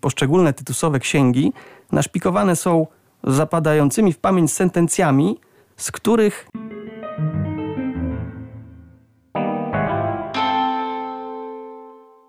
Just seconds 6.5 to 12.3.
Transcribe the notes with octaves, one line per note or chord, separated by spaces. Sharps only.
A3
G#4
A3
D#5
D#3
G2
D#4
A4
C4
E2
A2
D#3 G3 A#3 B3
G#1 C3 G#3 C#5 E5 F#5
E4 F4 G4
C4 A4 C5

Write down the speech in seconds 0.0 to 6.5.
poszczególne tytusowe księgi naszpikowane są zapadającymi w pamięć sentencjami, z których